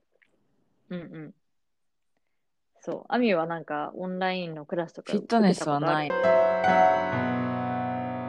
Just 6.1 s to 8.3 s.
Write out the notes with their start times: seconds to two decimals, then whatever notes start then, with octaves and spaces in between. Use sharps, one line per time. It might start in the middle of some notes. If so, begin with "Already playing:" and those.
Already playing: F#3 B4 C5
6.24 F#3 E5
6.64 F#5
6.68 F#3 E5
7.12 B2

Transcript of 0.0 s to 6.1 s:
うんうん。そう。アミはなんかオンラインのクラスとかフィットネスはない。